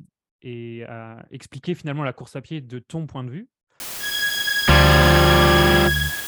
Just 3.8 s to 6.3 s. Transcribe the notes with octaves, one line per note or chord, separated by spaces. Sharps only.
G#6
D2 F3 G3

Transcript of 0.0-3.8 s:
et, expliquer finalement la course à pied de ton point de vue.